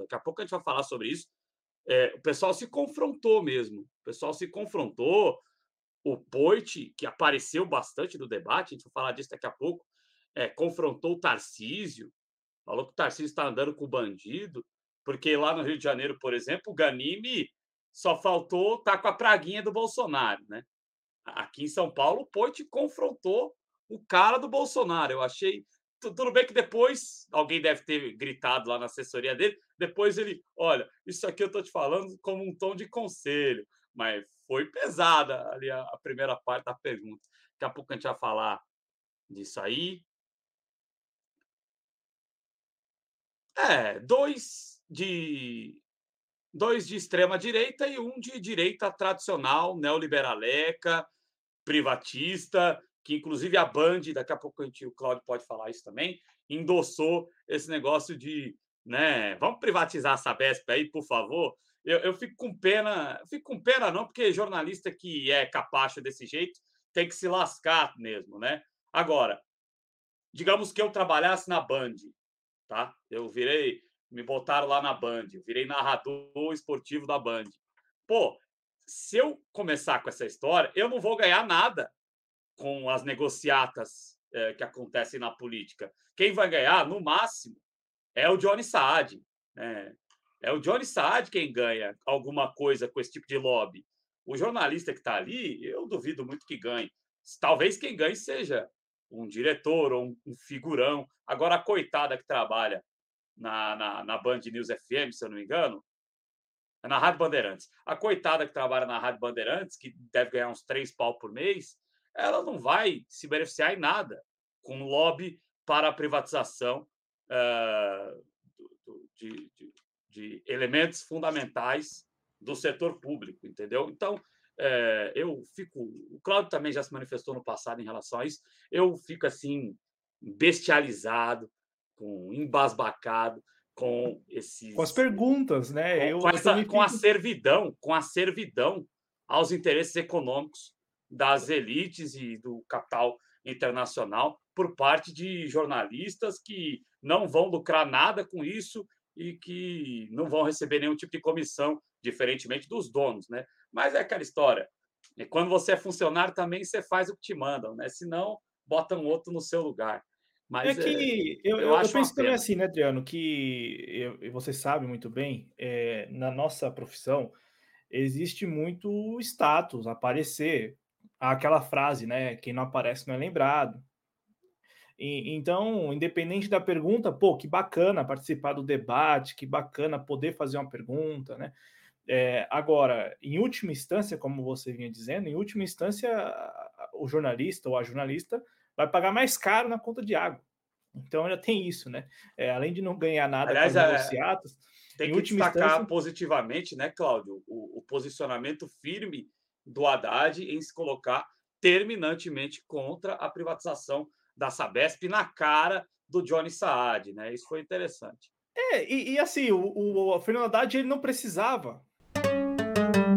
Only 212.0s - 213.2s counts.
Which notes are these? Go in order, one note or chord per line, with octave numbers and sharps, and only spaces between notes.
D4
C#4
A3
G#3
G3